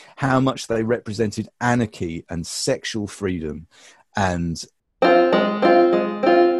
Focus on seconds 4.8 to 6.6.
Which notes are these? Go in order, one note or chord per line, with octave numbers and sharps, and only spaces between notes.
C4 F4
G#3
C4 F4
G#3
C4 F4